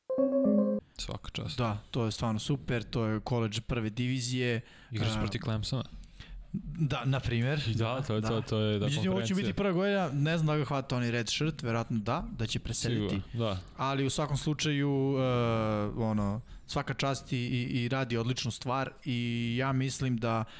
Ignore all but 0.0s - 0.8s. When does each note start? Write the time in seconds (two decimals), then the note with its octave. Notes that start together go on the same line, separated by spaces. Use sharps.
0.10 C5
0.18 C4 C#5
0.32 C#5
0.44 G#3 D5
0.58 C5